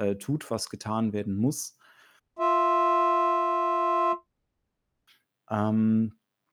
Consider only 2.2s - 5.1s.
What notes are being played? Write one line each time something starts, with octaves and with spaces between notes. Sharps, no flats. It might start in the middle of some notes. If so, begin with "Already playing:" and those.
F4 E5